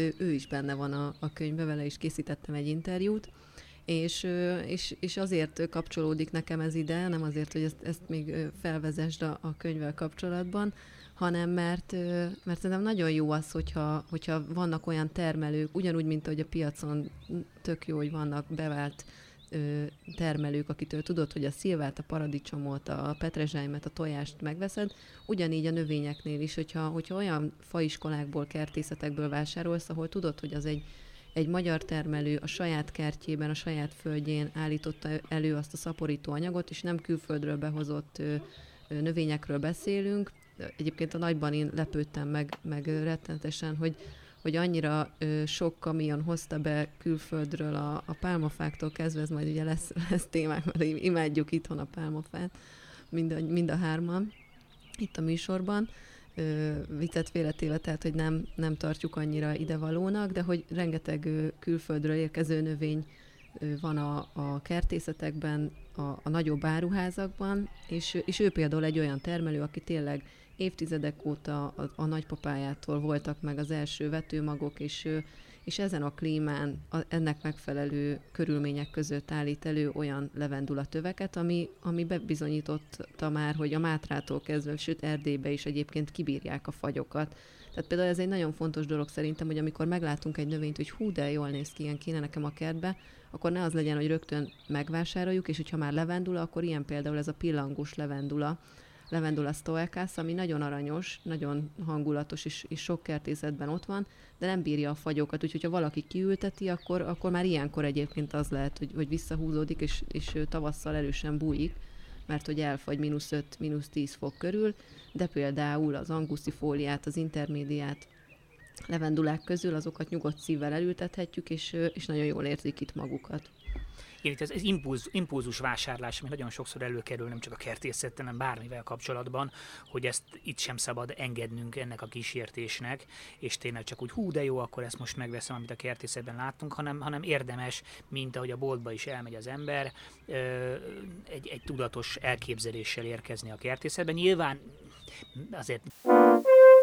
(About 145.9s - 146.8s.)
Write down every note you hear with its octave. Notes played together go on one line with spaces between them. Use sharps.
A#3 B3 D4 F4
C5